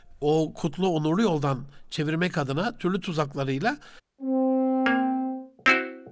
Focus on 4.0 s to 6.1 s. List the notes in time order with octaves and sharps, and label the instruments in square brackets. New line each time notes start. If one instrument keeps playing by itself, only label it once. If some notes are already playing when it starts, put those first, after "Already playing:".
[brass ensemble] C4
[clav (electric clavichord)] A#3
C4 E4 F#4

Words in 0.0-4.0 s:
o kutlu onurlu yoldan çevirmek adına türlü tuzaklarıyla